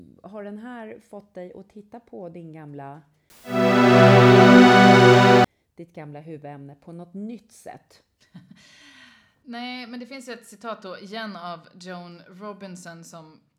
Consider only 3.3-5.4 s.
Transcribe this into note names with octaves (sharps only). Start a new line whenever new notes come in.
B2 G3 B3 E5
E5
F#5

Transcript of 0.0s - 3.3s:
har den här fått dig att titta på din gamla,